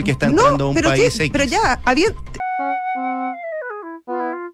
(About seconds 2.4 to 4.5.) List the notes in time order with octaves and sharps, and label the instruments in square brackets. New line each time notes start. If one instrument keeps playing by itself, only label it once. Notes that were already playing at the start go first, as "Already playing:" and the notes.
Already playing: [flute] F#5
[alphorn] C#4
C4
[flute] F5
E5
D#5
B4
G#4
E4
[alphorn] B3 [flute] F4
[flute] E4
F4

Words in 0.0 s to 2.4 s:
que está entrando a un pero, país sí, X. pero ya, te,